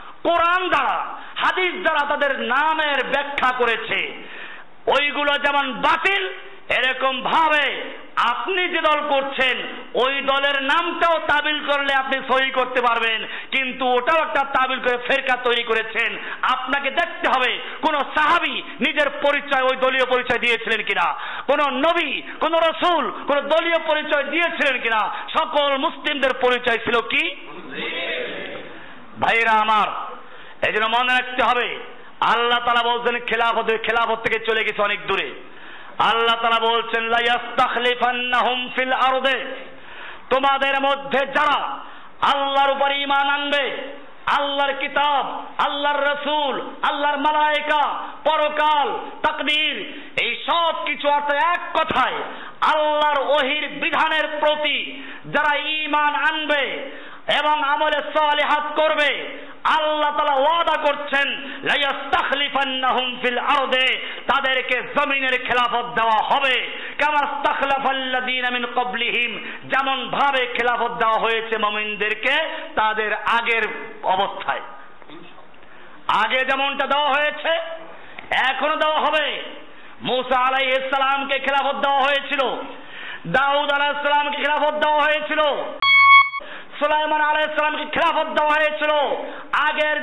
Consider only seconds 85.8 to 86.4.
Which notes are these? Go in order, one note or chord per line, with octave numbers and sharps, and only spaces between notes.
C#6